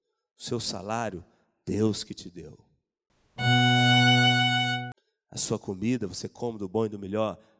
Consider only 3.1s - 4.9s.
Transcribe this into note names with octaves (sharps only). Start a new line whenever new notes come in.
B2 F#5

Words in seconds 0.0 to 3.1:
Seu salário, Deus que te deu.